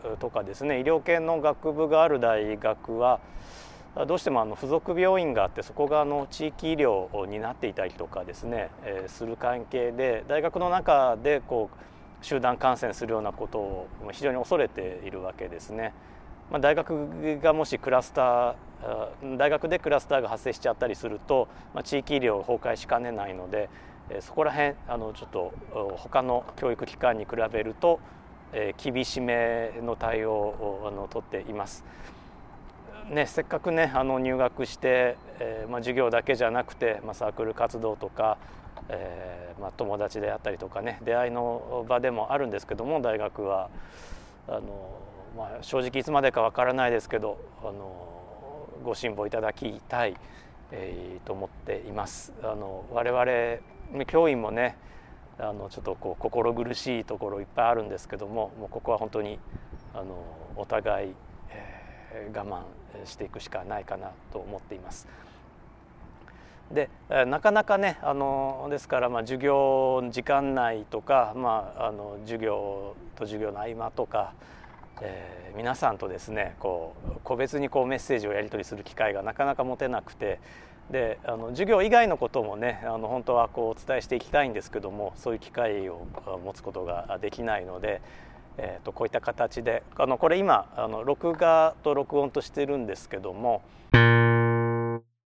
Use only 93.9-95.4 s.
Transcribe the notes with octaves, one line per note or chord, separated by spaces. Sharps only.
A#2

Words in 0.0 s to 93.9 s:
とかですね医療系の学部がある大学はどうしてもあの付属病院があってそこがあの地域医療を担っていたりとかですね、えー、する関係で大学の中でこう集団感染するようなことを非常に恐れているわけですね。まあ、大学がもしクラスター大学でクラスターが発生しちゃったりすると、まあ、地域医療崩壊しかねないのでそこら辺あのちょっと他の教育機関に比べると厳しめの対応をあの取っています。ね、せっかくねあの入学して、えーまあ、授業だけじゃなくて、まあ、サークル活動とか、えーまあ、友達であったりとかね出会いの場でもあるんですけども大学はあの、ま、正直いつまでかわからないですけどあのご辛抱いただきたい、え、と思っています。あの我々教員もねあのちょっとこう心苦しいところいっぱいあるんですけどももうここは本当にあのお互い、えー、我慢していくしかないかなと思っています。でなかなかねあのですからまあ授業時間内とか、まあ、あの授業と授業の合間とか、えー、皆さんとですねこう個別にこうメッセージをやり取りする機会がなかなか持てなくてであの授業以外のこともねあの本当はこうお伝えしていきたいんですけどもそういう機会を持つことができないので、えー、とこういった形であのこれ今あの録画と録音としてるんですけども、